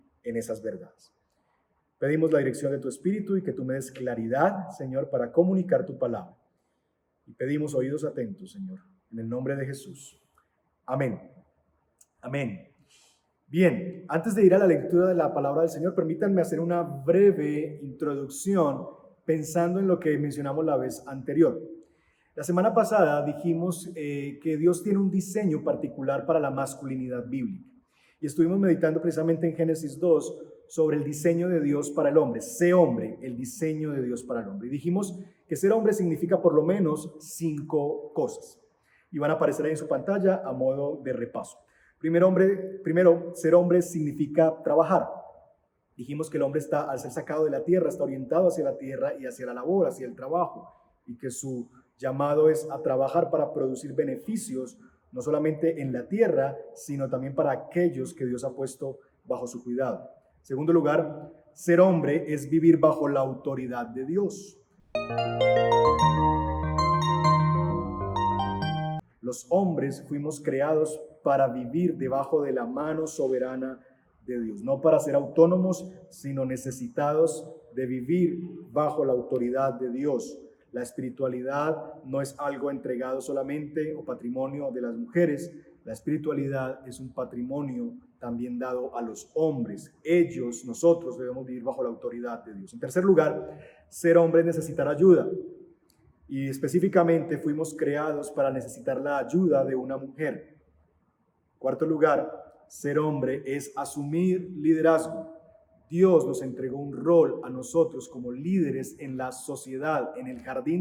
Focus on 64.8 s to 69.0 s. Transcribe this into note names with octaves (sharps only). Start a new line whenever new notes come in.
A#1 D#5
A#2
F5
A#1
A#2 C5
A#1 A#4
A#1 A#5
D#2 C6
D#3 A#5
D#2
D#2
D#2
D#3
F2 C6
D#3
A#5
F2
D#3 C6
D#3
F2
G1
G1
G2
G1 A#5
G2
G5
G1
D#3 G5
D#3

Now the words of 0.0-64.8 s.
en esas verdades. Pedimos la dirección de tu Espíritu y que tú me des claridad, Señor, para comunicar tu palabra. Y pedimos oídos atentos, Señor, en el nombre de Jesús. Amén. Amén. Bien, antes de ir a la lectura de la palabra del Señor, permítanme hacer una breve introducción pensando en lo que mencionamos la vez anterior. La semana pasada dijimos eh, que Dios tiene un diseño particular para la masculinidad bíblica y estuvimos meditando precisamente en Génesis 2 sobre el diseño de Dios para el hombre, sé hombre, el diseño de Dios para el hombre. Y dijimos que ser hombre significa por lo menos cinco cosas y van a aparecer ahí en su pantalla a modo de repaso. Primero, hombre, primero, ser hombre significa trabajar. Dijimos que el hombre está, al ser sacado de la tierra, está orientado hacia la tierra y hacia la labor, hacia el trabajo, y que su llamado es a trabajar para producir beneficios, no solamente en la tierra, sino también para aquellos que Dios ha puesto bajo su cuidado. Segundo lugar, ser hombre es vivir bajo la autoridad de Dios.